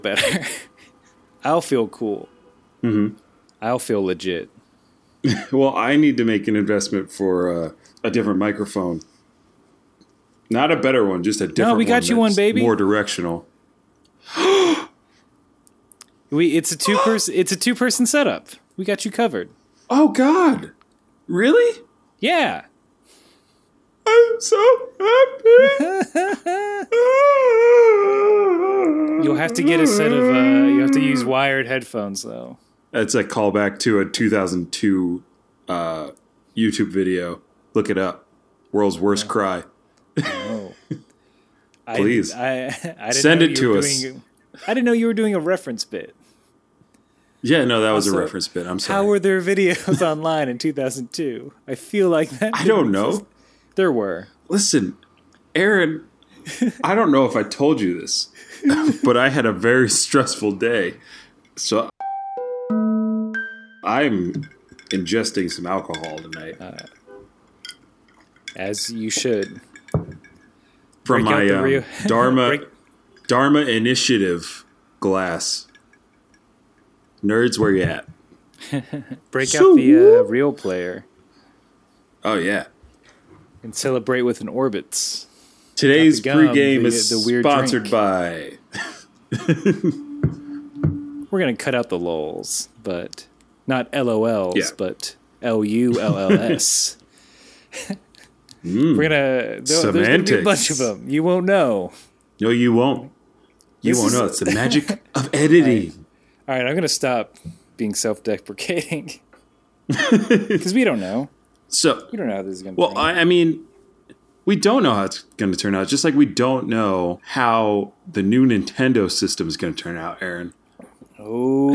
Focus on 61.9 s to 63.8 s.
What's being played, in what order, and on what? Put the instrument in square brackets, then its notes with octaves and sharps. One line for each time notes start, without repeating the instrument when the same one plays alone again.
[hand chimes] G5
B4
A3
G6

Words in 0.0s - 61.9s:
better. I'll feel cool. Mm-hmm. I'll feel legit. Well, I need to make an investment for uh, a different microphone. Not a better one, just a different. No, we got you one, baby. More directional. We it's a two person it's a two person setup. We got you covered. Oh God! Really? Yeah. I'm so happy. You'll have to get a set of uh you have to use wired headphones though. That's a callback to a 2002 uh, YouTube video. Look it up. World's worst cry. Oh. Please. I, I, didn't Send know it you were to us. doing- I didn't know you were doing a reference bit. Yeah, no, that was a reference bit. I'm sorry. How were there videos online in 2002? I feel like that. I don't didn't know. exist. There were. Listen, Aaron, I don't know if I told you this, but I had a very stressful day. So